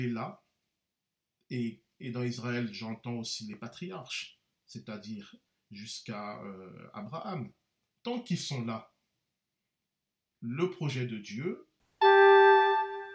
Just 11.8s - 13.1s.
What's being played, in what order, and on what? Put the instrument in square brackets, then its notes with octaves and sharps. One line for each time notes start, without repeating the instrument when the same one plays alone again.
[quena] G4 [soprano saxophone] A5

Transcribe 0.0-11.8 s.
est là, et et dans Israël, j'entends aussi les patriarches, c'est-à-dire jusqu'à euh, Abraham. Tant qu'ils sont là, le projet de Dieu